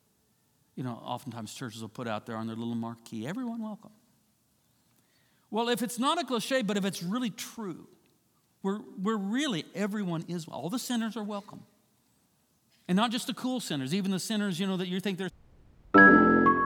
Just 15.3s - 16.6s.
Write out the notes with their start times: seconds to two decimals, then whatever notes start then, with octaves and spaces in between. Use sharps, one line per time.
15.94 G2 E6 G#6
16.08 F1
16.46 C#6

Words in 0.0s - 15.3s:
You know, oftentimes churches will put out there on their little marquee, everyone welcome. Well, if it's not a cliche, but if it's really true, we're, we're really, everyone is, all the sinners are welcome. And not just the cool sinners, even the sinners, you know, that you think their